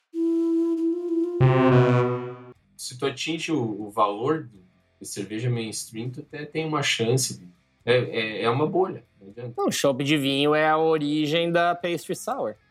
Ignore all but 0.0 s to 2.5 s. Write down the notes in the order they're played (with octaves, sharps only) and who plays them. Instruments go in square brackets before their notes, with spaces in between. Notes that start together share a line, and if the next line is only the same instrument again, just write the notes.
[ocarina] E4
E4
F4
E4
F4
[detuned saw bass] C3 [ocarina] F#4
[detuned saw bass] B2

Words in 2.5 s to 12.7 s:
Se tu atinge o, o valor do- de cerveja mainstream, tu até tem uma chance. De, é, é, é uma bolha, não adianta. Não, chopp de vinho é a origem da pastry sour.